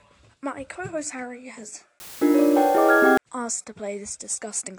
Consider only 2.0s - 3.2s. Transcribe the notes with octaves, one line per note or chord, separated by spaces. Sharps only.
D4 D#4 F4 A#4
C#5 D5
B4 C#5 F#5 G5 A5
E4 G#4 D#5 D6
F6 G#6
C4 G4 F#5 G5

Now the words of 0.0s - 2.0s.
my co-host Harry has